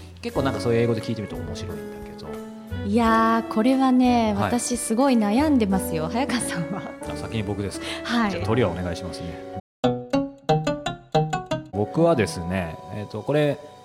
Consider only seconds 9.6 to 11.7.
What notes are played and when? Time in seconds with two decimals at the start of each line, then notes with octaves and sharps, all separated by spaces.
9.84 B2
10.14 C#4
10.49 D#3
10.67 D4
10.86 F4
11.15 D#3
11.33 F#4
11.51 D#4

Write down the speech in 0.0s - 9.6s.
結構なんかそういう英語で聞いてみると面白いんだけど。いやこれはね、はい、私すごい悩んでますよ。早川さんは。先に僕ですか、はい、じゃあ鳥はお願いしますね。